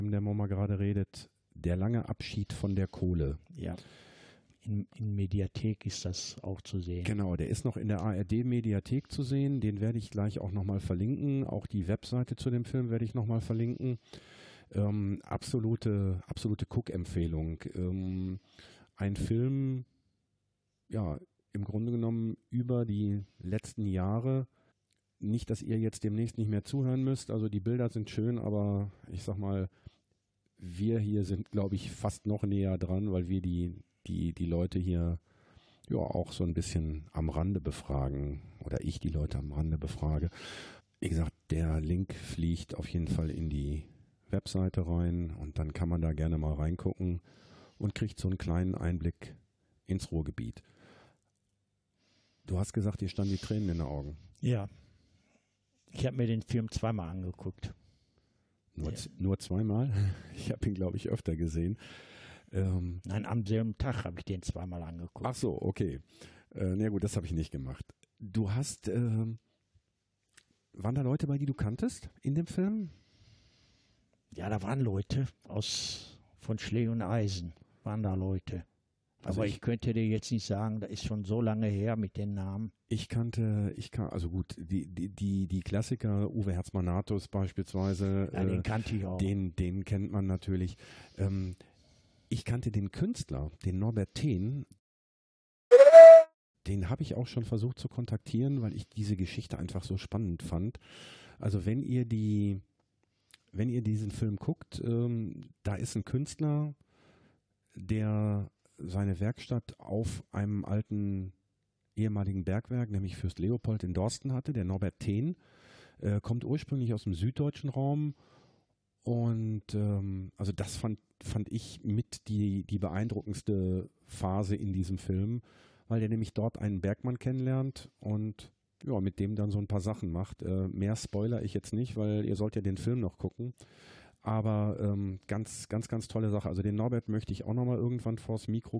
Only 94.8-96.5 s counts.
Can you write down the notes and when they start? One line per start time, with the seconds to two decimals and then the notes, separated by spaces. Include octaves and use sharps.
95.72 B4
95.78 C#5
95.85 D5
95.92 E5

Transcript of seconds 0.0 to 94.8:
dem der Mama gerade redet, der lange Abschied von der Kohle. Ja. In, in, Mediathek ist das auch zu sehen. Genau, der ist noch in der ARD-Mediathek zu sehen. Den werde ich gleich auch nochmal verlinken. Auch die Webseite zu dem Film werde ich nochmal verlinken. Ähm, absolute, absolute Cook-Empfehlung. Ähm, ein Film, ja, im Grunde genommen über die letzten Jahre. Nicht, dass ihr jetzt demnächst nicht mehr zuhören müsst. Also die Bilder sind schön, aber ich sag mal, wir hier sind, glaube ich, fast noch näher dran, weil wir die, die, die Leute hier ja auch so ein bisschen am Rande befragen oder ich die Leute am Rande befrage. Wie gesagt, der Link fliegt auf jeden Fall in die Webseite rein und dann kann man da gerne mal reingucken und kriegt so einen kleinen Einblick ins Ruhrgebiet. Du hast gesagt, dir standen die Tränen in den Augen. Ja. Ich habe mir den Film zweimal angeguckt. Nur, ja. nur zweimal? Ich habe ihn, glaube ich, öfter gesehen. Ähm, Nein, am selben Tag habe ich den zweimal angeguckt. Ach so, okay. Äh, na gut, das habe ich nicht gemacht. Du hast, äh, waren da Leute bei, die du kanntest in dem Film? Ja, da waren Leute aus von Schlee und Eisen waren da Leute. Also Aber ich, ich, könnte dir jetzt nicht sagen, da ist schon so lange her mit den Namen. Ich kannte, ich kann, also gut, die, die, die, die Klassiker, Uwe Herzmanatus beispielsweise. Ja, den äh, kannte ich auch. Den, den kennt man natürlich. Ähm, ich kannte den Künstler, den Norbert Thehn,